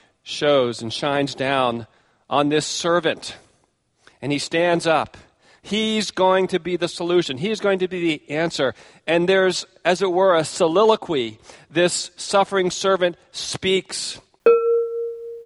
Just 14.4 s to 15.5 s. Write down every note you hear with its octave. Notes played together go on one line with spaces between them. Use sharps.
A#4